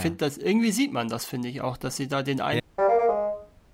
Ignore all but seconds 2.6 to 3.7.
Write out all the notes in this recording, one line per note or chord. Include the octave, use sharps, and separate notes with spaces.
G3
A#3
A#3
G#3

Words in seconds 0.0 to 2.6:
finde das, irgendwie sieht man das, finde ich auch, dass sie da den einen